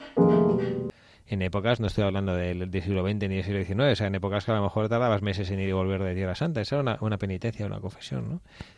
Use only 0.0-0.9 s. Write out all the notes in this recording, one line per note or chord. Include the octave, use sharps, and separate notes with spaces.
F2 C3 D#3 G3 G#3 A#3
A3
C2 B2 G3